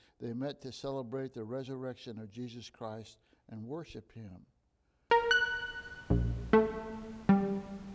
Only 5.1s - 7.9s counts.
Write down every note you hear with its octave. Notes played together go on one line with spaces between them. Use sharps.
A#4
F#6
A#1
A3
G3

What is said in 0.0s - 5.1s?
they met to celebrate the resurrection of Jesus Christ and worship Him.